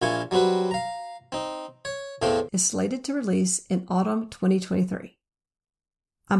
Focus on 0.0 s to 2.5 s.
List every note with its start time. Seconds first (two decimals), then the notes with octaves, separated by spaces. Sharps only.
0.02 A#1 A#2 E4 F4 G#5 C#6
0.31 F#3 G3 C4 F#4 B4
0.71 F5 A#5
1.32 C4 D#4
1.85 C#5
2.22 E2 A2 A3 C4 F5 G5